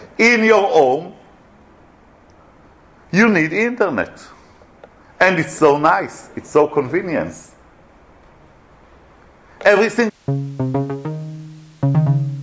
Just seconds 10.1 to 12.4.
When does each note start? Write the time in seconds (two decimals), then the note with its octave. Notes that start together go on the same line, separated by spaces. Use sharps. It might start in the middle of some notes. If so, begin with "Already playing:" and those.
10.28 C#3
10.60 C3
10.74 C#3
10.90 C#3
11.05 D#3
11.83 C#3
11.95 D#3
12.07 C#3